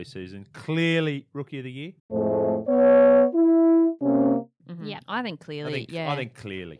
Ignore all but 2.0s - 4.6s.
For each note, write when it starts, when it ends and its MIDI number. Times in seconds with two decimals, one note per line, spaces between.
2.11 2.57 41
2.11 2.57 45
2.11 2.57 56
2.11 2.57 57
2.11 2.57 72
2.68 3.25 59
2.68 3.25 73
3.33 3.87 64
4.02 4.35 48
4.02 4.35 58
4.02 4.35 60
4.02 4.35 61